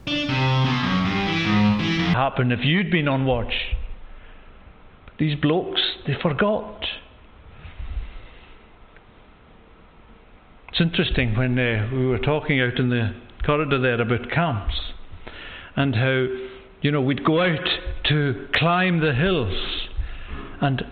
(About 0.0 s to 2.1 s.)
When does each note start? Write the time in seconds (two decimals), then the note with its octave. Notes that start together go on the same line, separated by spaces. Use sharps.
0.07 D4
0.29 C3
0.65 B2
0.83 F#2
1.05 G2
1.27 E3
1.45 G#2
1.80 E3
1.99 F2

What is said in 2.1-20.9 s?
happen if you'd been on watch. These blokes, they forgot. It's interesting when uh, we were talking out in the corridor there about camps and how, you know, we'd go out to climb the hills and